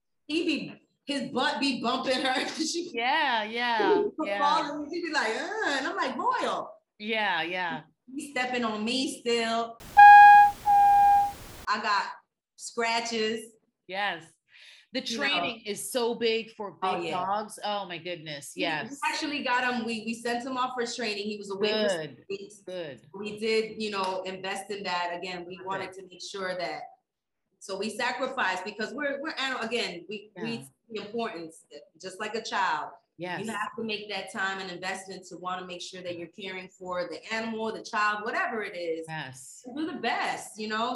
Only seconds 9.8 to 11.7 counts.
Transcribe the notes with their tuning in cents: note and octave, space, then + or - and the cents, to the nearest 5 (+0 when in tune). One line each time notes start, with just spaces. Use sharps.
G#5 -20
G#5 -45